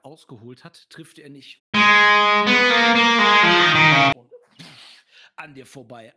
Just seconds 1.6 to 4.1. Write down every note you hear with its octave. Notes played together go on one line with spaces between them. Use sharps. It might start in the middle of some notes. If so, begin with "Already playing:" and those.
G#3
B3
A#3
A#3
G#3
F3
D#3
D#3
C#3